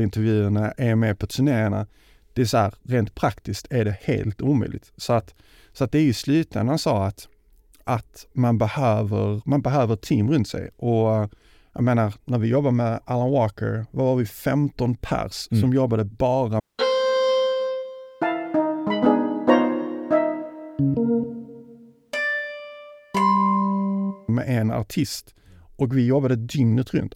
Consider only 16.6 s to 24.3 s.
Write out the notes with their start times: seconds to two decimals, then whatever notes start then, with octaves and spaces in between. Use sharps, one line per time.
16.79 C5
18.22 E4 F5 A5
18.54 D#4
18.87 G#3 B5
19.02 B3 D4 D#4 G#4
19.47 B3 D#4 F4 C5 C#5 A#5
20.11 D#4 D#5 E5
20.79 C#3
20.97 A#3
22.13 D5
23.14 G3 B5 C6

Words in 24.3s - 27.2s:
med en artist. Och vi jobbade dygnet runt.